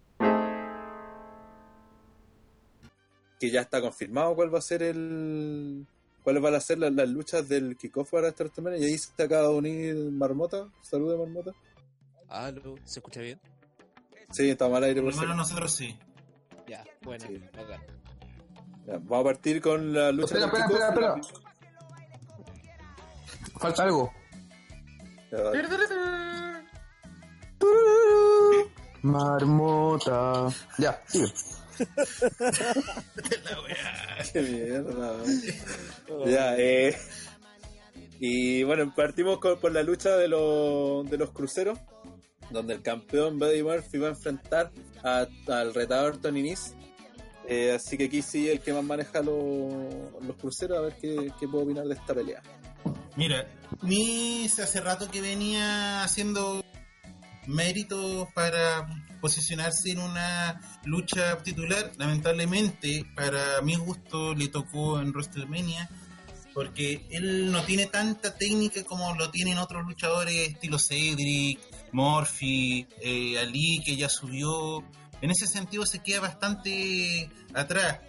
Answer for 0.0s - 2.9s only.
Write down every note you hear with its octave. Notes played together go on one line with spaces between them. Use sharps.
A3 C4 D#4 G#4 E5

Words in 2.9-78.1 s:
Que ya está confirmado cuál va a ser el. cuáles van a ser las, las luchas del kickoff para esta semana. Y ahí se acaba de unir Marmota. Saludos, Marmota. Aló, ¿se escucha bien? Sí, está mal aire Por lo menos nosotros sí. Ya, bueno, Sí. Ya, Vamos a partir con la lucha Espera, del espera, kickoff. espera, Falta algo. Marmota. Ya, sigue. La weá. Qué mierda. ya, eh. Y bueno, partimos con- por la lucha de, los de los cruceros, donde el campeón Buddy Murphy va a enfrentar a- al retador Tony Nese. Eh, así que aquí sí el que más maneja los, los cruceros, a ver qué, qué puedo opinar de esta pelea. Mira, Nis hace rato que venía haciendo méritos para posicionarse en una lucha titular. Lamentablemente, para mi gusto, le tocó en WrestleMania porque él no tiene tanta técnica como lo tienen otros luchadores estilo Cedric, Murphy, eh, Ali, que ya subió. En ese sentido se queda bastante atrás.